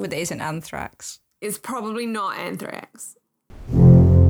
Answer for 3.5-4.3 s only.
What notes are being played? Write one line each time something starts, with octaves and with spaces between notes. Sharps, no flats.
F1 F2 C3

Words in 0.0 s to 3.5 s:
But it isn't anthrax. it's probably not anthrax.